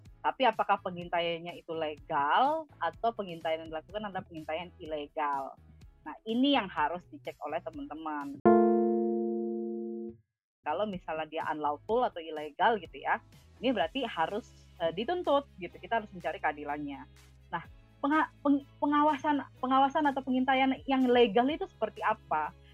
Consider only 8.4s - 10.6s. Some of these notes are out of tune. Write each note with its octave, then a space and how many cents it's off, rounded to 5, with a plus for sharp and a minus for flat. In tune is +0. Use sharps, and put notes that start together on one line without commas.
A3 +0 F4 +0 A#4 +0